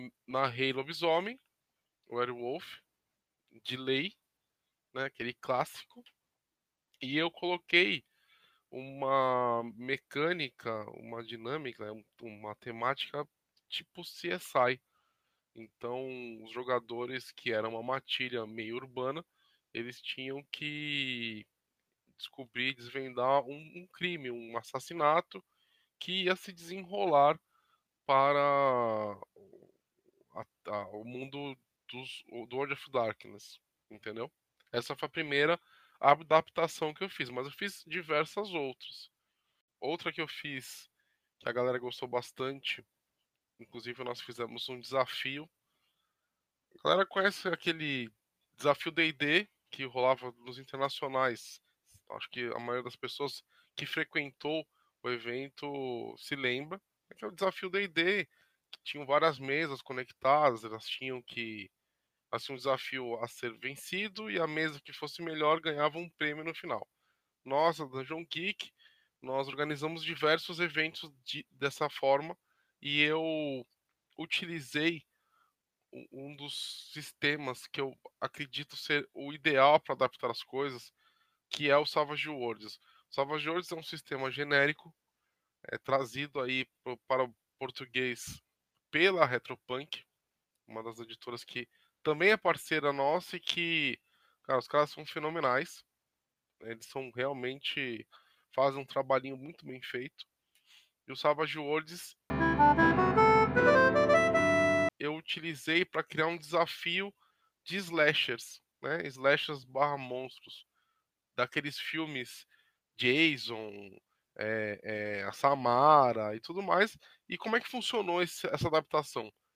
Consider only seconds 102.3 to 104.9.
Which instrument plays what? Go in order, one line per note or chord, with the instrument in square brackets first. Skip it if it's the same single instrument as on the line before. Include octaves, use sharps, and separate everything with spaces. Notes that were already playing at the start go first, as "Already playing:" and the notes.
Already playing: [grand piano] D2 C3 G3
[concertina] E4
D4
[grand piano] E1 D2 C3 G3 B3 [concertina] E4
[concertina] F#4
A4
[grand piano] A2 F#3 A3 C4 E4 [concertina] B4
[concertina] D5
C5
D5
D5
E5
[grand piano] G2 D3 F#3 [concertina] E5